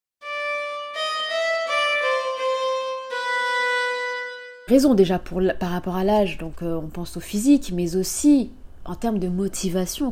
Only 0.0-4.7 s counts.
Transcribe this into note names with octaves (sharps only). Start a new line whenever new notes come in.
D5
D#5
E5
D5
C5
C5
B4